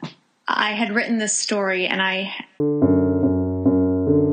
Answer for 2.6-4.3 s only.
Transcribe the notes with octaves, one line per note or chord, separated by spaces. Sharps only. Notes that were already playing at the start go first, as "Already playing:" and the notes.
Already playing: D3
F#2
F#2
F#2
D3